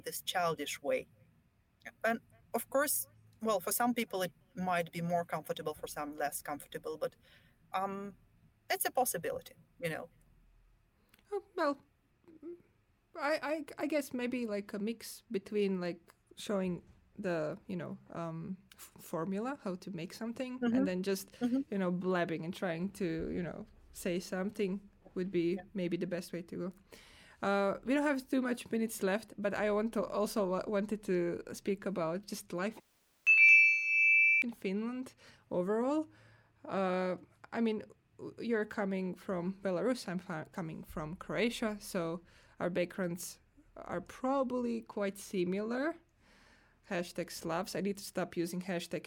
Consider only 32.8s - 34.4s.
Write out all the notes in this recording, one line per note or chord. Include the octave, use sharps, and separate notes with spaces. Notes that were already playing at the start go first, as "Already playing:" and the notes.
E7
D7
E7